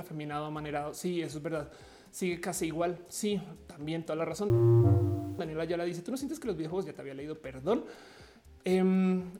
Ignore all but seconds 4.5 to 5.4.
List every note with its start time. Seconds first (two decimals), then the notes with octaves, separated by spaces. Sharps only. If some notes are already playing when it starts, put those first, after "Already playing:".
Already playing: A#2
4.83 G2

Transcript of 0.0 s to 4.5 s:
afeminado amanerado. Sí, eso es verdad. Sigue casi igual. Sí, también toda la razón.